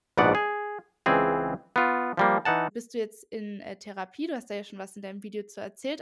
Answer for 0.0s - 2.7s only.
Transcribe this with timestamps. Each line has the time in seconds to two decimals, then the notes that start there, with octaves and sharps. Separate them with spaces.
0.17 A#1 G#2 B2 B3 D5 F#5
0.35 G#4
1.06 C#2 E3 C4 G#4
1.76 B3 F4
2.17 F3 G3 A#3
2.45 E3 D#4 F#5 A5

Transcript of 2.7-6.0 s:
bist du jetzt in äh, Therapie? Du hast da ja schon was in deinem Video zu erzählt,